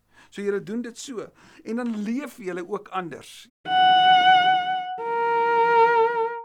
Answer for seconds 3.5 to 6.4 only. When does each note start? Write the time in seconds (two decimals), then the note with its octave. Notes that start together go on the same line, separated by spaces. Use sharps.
3.69 F#5
5.02 A#4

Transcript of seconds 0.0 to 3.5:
So julle doen dit so en dan leef julle ook anders.